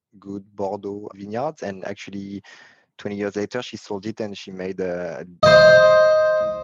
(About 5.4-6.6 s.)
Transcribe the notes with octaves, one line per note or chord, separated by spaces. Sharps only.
C5 D#5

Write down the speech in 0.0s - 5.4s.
good Bordeaux vineyards, and actually 20 years later she sold it and she made uh,